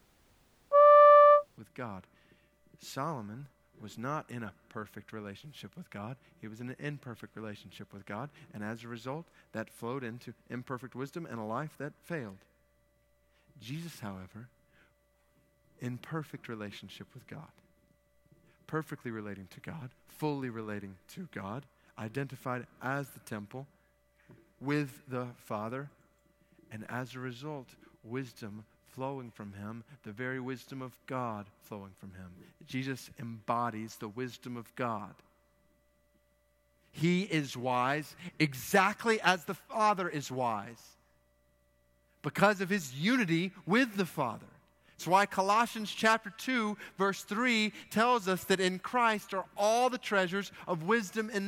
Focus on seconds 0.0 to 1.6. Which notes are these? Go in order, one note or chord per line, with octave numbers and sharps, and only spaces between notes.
D5